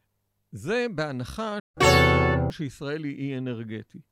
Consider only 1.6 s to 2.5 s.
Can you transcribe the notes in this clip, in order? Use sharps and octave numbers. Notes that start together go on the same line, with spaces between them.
E2 C3 F#4 A4 C#5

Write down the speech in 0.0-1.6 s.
זה בהנחה